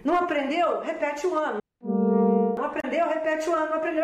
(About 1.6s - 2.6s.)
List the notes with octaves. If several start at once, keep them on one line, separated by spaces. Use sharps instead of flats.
G3 A3 A#3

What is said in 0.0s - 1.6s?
Não aprendeu? Repete o ano.